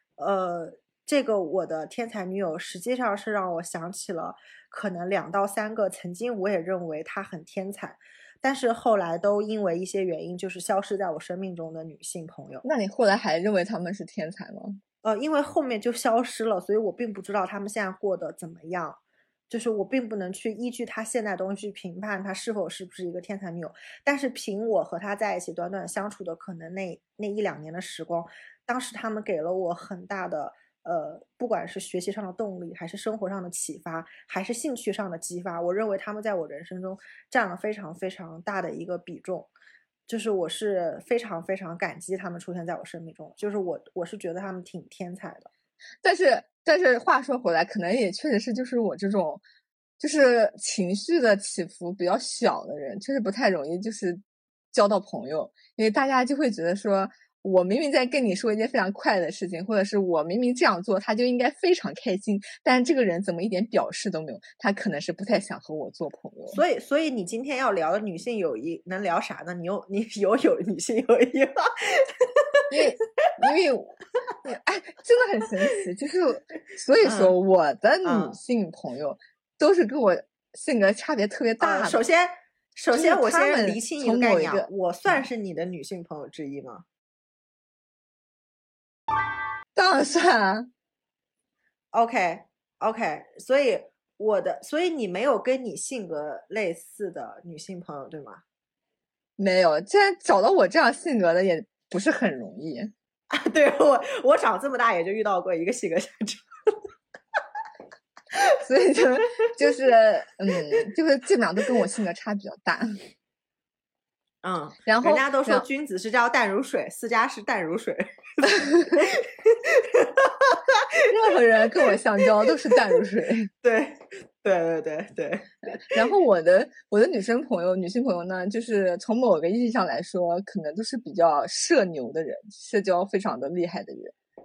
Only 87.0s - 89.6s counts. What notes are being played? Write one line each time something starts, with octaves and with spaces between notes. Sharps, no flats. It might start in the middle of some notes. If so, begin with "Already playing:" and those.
A5 C#6 D6 G6 B6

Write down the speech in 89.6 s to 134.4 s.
当然算，OK，OK，所以 我的，所以你没有跟你性格类似的女性朋友，对吗？没有，既然找到我这样性格的也不是很容易啊。对我，我长这么大也就遇到过一个性格相斥，所以就就是嗯，就是基本上都跟我性格差比较大。嗯，然后人家都说君子是叫淡如水，私家是淡如水。任何人跟我相交都是淡如水。对，对，对，对，对。然后我的我的女生朋友、女性朋友呢，就是从某个意义上来说，可能都是比较社牛的人，社交非常的厉害的人，